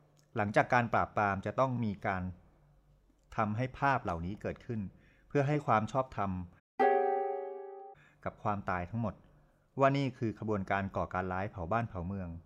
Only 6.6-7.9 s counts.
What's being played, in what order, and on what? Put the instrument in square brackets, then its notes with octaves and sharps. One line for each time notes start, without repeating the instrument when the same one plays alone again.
[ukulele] G4 G#4 C#5 F#5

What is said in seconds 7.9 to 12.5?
กับความตายทั้งหมดว่านี่คือขบวนการก่อการร้ายเผาบ้านเผาเมือง